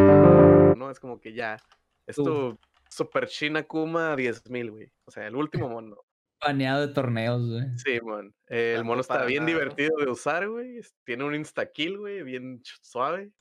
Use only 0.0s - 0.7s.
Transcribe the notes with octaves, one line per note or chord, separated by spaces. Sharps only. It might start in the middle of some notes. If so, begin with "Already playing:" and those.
Already playing: G2
D3
F3
G2